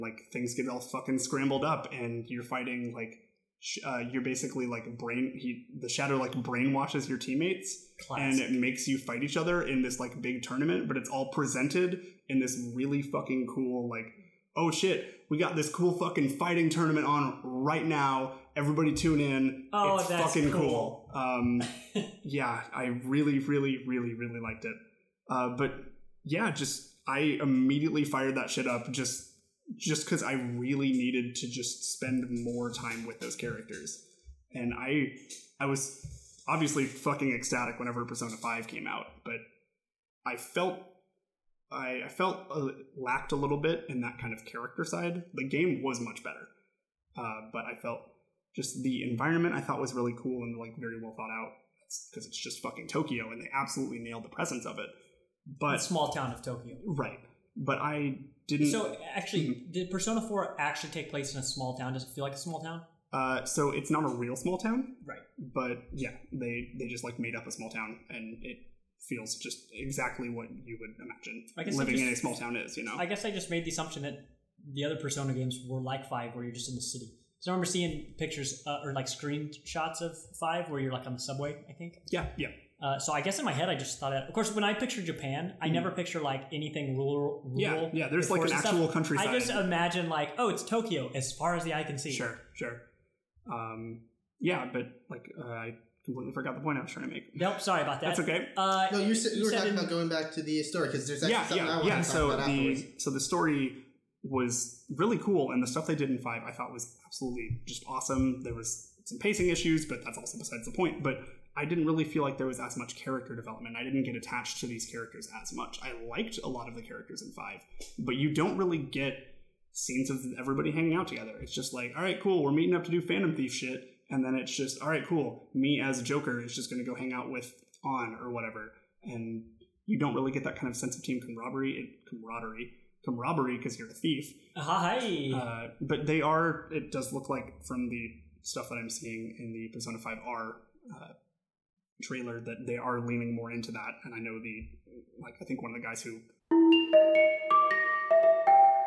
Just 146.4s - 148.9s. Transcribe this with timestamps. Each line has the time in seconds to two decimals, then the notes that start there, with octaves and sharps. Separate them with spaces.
146.51 E4
146.72 F7
146.93 D#5
147.15 C#7
147.51 D6
147.71 A#6
148.11 E5
148.23 E5
148.47 G5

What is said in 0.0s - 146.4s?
like things get all fucking scrambled up, and you're fighting like. Uh, you're basically like brain. He the shadow like brainwashes your teammates, and it makes you fight each other in this like big tournament. But it's all presented in this really fucking cool like. Oh shit! We got this cool fucking fighting tournament on right now. Everybody tune in. Oh, it's that's fucking cool. cool. Um, yeah, I really, really, really, really liked it. Uh, but yeah, just I immediately fired that shit up just just because I really needed to just spend more time with those characters, and I I was obviously fucking ecstatic whenever Persona Five came out, but I felt. I, I felt uh, lacked a little bit in that kind of character side. The game was much better, uh, but I felt just the environment I thought was really cool and like very well thought out because it's just fucking Tokyo and they absolutely nailed the presence of it. But the small town of Tokyo. right, but I didn't. So actually, Mm-hmm. did Persona Four actually take place in a small town? Does it feel like a small town? uh, so it's not a real small town, Right. but yeah, they they just like made up a small town and it feels just exactly what you would imagine I guess I living in a small town is. You know, I guess I just made the assumption that the other Persona games were like Five, where you're just in the city. So I remember seeing pictures uh, or like screenshots of Five, where you're like on the subway. I think. Yeah, yeah. Uh, so I guess in my head, I just thought. that. Of course, when I picture Japan, I never picture like anything rural. rural. Yeah, yeah, there's, like, an actual stuff. countryside. I just imagine like, oh, it's Tokyo as far as the eye can see. Sure, sure. Um, yeah, but like uh, I completely forgot the point I was trying to make. Nope, sorry about that. That's okay. Uh, No, you, said, you were said talking in- about going back to the story because there's actually yeah, something I want yeah. to talk So about afterwards. the so the story was really cool, and the stuff they did in five I thought was absolutely just awesome. There was some pacing issues, but that's also besides the point. But I didn't really feel like there was as much character development. I didn't get attached to these characters as much. I liked a lot of the characters in five, but you don't really get scenes of everybody hanging out together. It's just like, all right, cool, we're meeting up to do Phantom Thief shit, and then it's just, all right, cool, me as Joker is just going to go hang out with Ann or whatever, and you don't really get that kind of sense of team camaraderie, it, camaraderie, camaraderie because you're a thief. Hi. Uh, but they are. It does look like from the stuff that I'm seeing in the Persona 5 R uh, trailer that they are leaning more into that. And I know the like I think one of the guys who